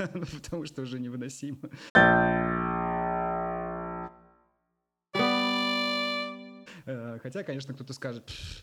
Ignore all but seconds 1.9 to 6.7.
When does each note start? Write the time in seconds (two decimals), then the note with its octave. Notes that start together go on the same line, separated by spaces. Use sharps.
1.95 A#1 G6 A6
5.15 G3 B3 D5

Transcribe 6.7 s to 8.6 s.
Э, хотя, конечно, кто-то скажет,